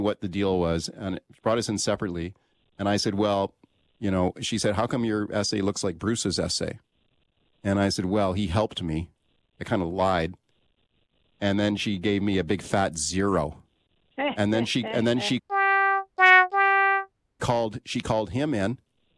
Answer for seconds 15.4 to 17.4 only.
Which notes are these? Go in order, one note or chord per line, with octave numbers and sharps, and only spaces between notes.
G4
F#4
G4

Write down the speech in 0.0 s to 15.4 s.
what the deal was and brought us in separately. And I said, well, you know, she said, how come your essay looks like Bruce's essay? And I said, well, he helped me. I kind of lied. And then she gave me a big fat zero. And then she, and then she